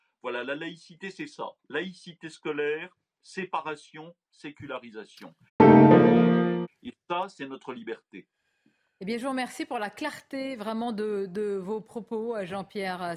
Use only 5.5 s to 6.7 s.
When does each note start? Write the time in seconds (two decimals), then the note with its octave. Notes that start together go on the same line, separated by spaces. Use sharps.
5.60 C#3 A3 A#3 D#4 G4 A4
5.91 F3 A#3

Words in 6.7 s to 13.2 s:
Et ça, c'est notre liberté. Eh bien, je vous remercie pour la clarté vraiment de, de vos propos, euh, Jean-Pierre